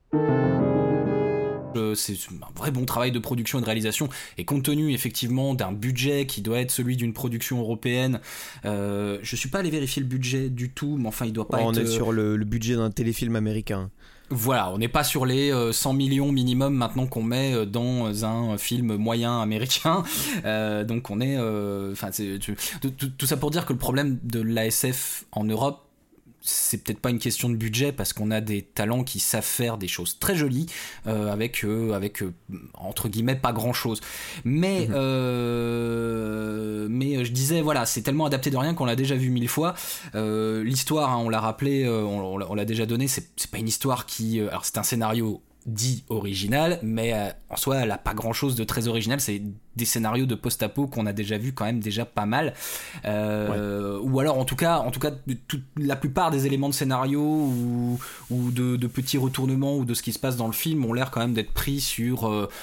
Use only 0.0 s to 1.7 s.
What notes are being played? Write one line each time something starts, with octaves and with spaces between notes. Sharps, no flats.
D#3 A4
C3
F2
G3 G#4
D#3
D#3
G3 G#4
C3